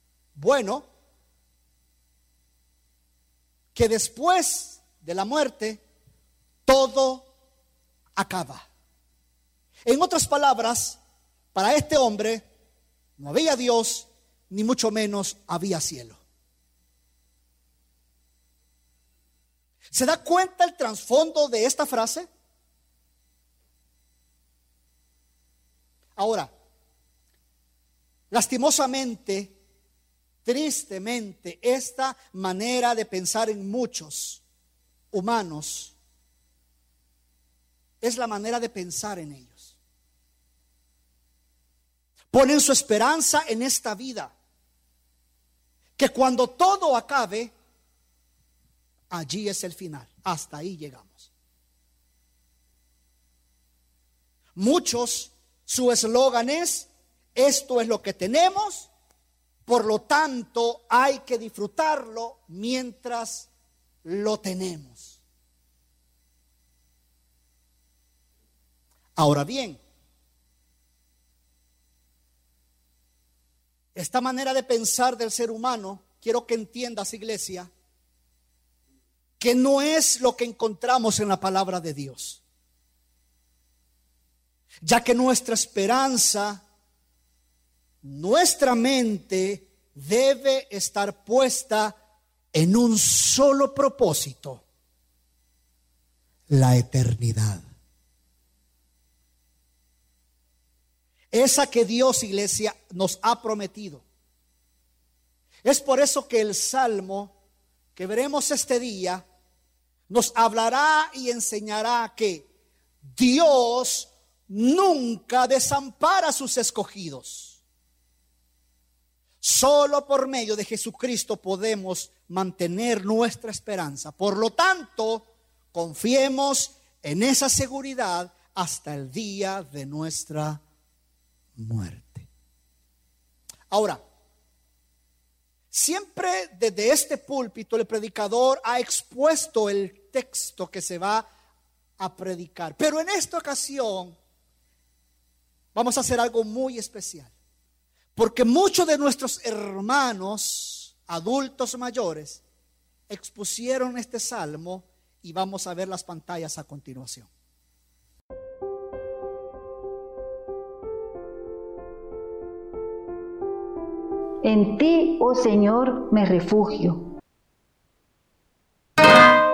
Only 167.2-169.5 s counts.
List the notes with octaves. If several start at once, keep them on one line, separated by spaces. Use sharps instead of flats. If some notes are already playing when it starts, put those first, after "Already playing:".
D#4
C5
B3
C5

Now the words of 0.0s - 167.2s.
Bueno, que después de la muerte todo acaba. En otras palabras, para este hombre no había Dios, ni mucho menos había cielo. ¿Se da cuenta el trasfondo de esta frase? Ahora, lastimosamente, Tristemente, esta manera de pensar en muchos humanos es la manera de pensar en ellos. Ponen su esperanza en esta vida, que cuando todo acabe, allí es el final, hasta ahí llegamos. Muchos, su eslogan es, esto es lo que tenemos por lo tanto, hay que disfrutarlo mientras lo tenemos. Ahora bien, esta manera de pensar del ser humano, quiero que entiendas, iglesia, que no es lo que encontramos en la palabra de Dios. Ya que nuestra esperanza nuestra mente debe estar puesta en un solo propósito, la eternidad. Esa que Dios, iglesia, nos ha prometido. Es por eso que el Salmo que veremos este día nos hablará y enseñará que Dios nunca desampara a sus escogidos. Solo por medio de Jesucristo podemos mantener nuestra esperanza. Por lo tanto, confiemos en esa seguridad hasta el día de nuestra muerte. Ahora, siempre desde este púlpito el predicador ha expuesto el texto que se va a predicar. Pero en esta ocasión vamos a hacer algo muy especial. Porque muchos de nuestros hermanos adultos mayores expusieron este salmo y vamos a ver las pantallas a continuación. En ti, oh Señor, me refugio.